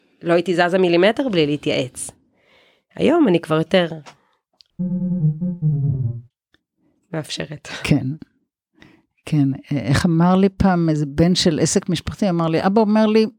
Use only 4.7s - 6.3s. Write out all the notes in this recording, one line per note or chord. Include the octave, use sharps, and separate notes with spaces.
F3
F3
F3
F3
D#3
F3
D#3
C#3
C#3
A#2
C3
A#2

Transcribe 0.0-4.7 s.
לא הייתי זזה מילימטר בלי להתייעץ. היום אני כבר יותר